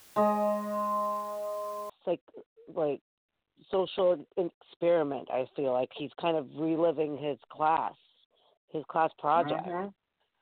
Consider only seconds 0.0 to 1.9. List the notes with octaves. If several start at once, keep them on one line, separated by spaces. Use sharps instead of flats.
G#3 D#5